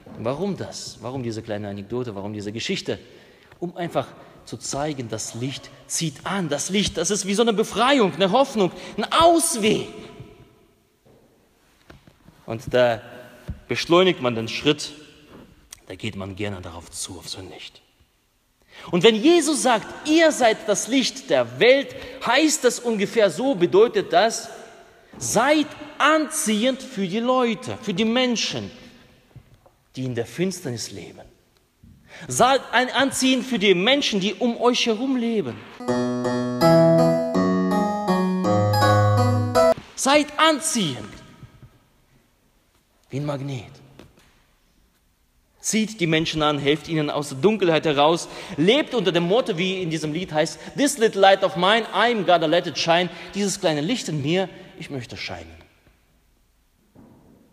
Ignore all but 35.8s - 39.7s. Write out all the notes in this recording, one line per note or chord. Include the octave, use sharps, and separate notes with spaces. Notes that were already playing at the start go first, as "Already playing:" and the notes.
Already playing: B3
B2
B2
E3 E5 G#5
B3
F#2
G#3
F#3
G#2
G#5
G#2 C#5 F#5
B3
B3 B4 E5